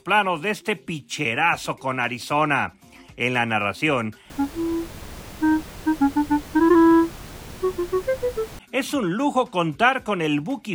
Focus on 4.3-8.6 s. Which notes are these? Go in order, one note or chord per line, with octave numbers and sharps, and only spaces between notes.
C#4
E4
D#4
D#4
C#4
D4
D4
D#4
E4
F4
E4
F#4
F4
F#4
C5
B4
A4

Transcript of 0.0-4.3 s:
planos de este picherazo con Arizona. En la narración,